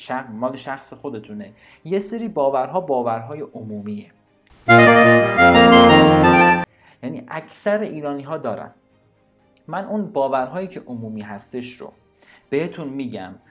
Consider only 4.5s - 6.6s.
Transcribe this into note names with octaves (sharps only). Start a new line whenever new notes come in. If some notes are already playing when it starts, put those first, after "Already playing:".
A#2 F5
D#5
A#3 D5
D#5
A#2
G3
F2 F5
A#3 A#5
F2 C6
D#3 A#5
F2
F3 A5
G5
A5